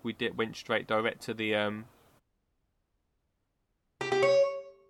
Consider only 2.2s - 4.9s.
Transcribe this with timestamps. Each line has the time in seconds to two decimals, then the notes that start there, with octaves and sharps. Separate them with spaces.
4.01 G4
4.12 G4
4.23 C#5